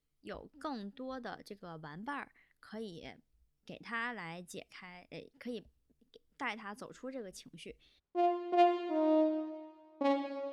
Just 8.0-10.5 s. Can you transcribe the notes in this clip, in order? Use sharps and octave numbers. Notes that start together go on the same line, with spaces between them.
F4
F4
D#4
C#4